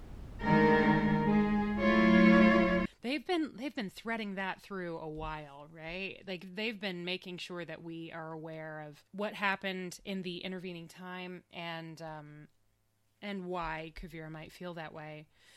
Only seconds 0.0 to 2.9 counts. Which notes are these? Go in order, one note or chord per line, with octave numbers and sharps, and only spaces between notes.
D#3 G#3 A3 D4 A#4
G#3 G#4
F#3 A3 E4 F4 C#5